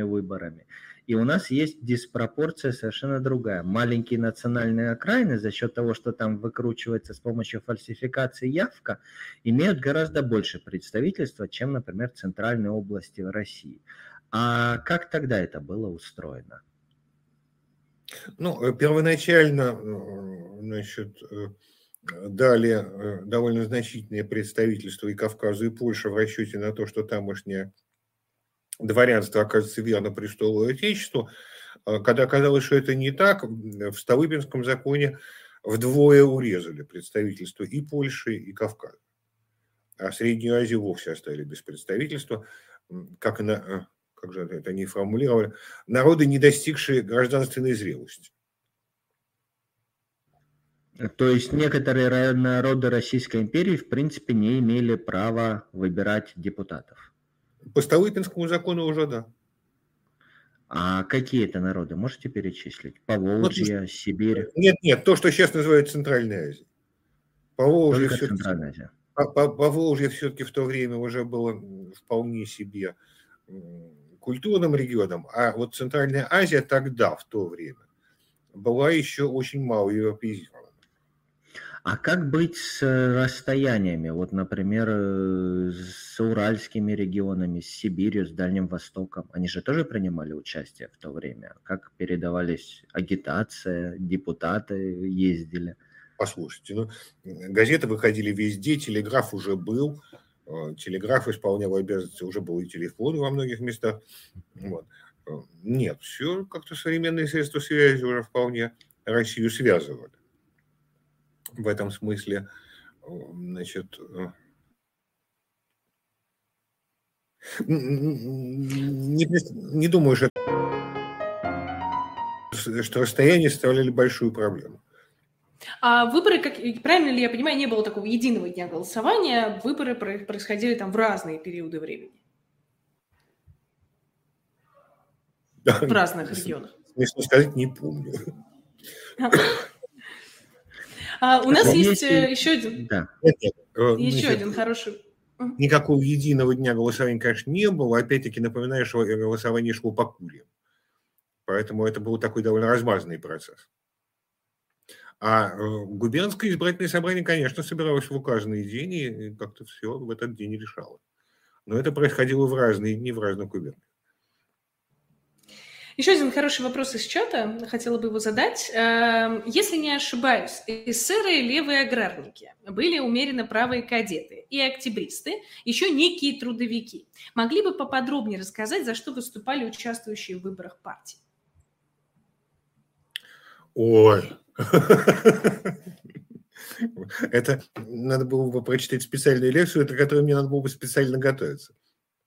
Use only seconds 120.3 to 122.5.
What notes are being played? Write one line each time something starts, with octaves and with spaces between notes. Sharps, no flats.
B4
C#2 C#3 F3 G#3 A#4
G#4
G#4
D#5
F2 C#3 F3 F5
F#5
A#5
B5
A#5